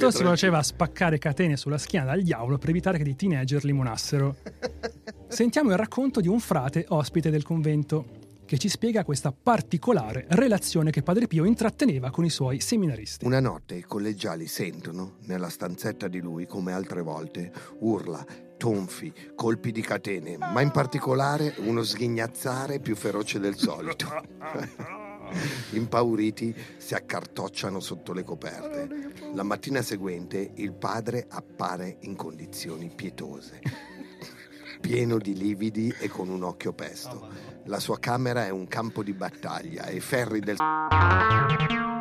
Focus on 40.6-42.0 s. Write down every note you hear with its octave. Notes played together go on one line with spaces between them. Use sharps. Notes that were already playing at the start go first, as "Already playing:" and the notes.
Already playing: D#3
F#2 D#3
F3
F#3
A3
A2
C#3
D#3
D#3
A#3